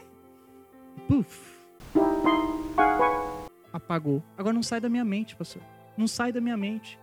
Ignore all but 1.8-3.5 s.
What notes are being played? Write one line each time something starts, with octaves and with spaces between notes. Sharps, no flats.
D#4 E4 G4
D#4 E4 D#5 C6
D#4 G#4 F5 F#5 G#5 C#6
B4 G#5 C#6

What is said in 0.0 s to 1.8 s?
Puf,